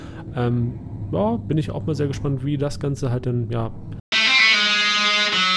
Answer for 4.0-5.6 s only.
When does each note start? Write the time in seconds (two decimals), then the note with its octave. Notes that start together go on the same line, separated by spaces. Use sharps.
4.13 A3
4.26 C4
4.39 A3
4.53 G#3
5.33 F#3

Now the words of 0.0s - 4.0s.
Ähm, ja, bin ich auch mal sehr gespannt, wie das Ganze halt dann ja,